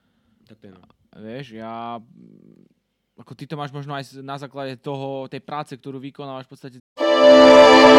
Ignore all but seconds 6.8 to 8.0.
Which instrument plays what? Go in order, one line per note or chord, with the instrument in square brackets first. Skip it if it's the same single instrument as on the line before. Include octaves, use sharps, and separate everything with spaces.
[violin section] C4 E4 A4 D5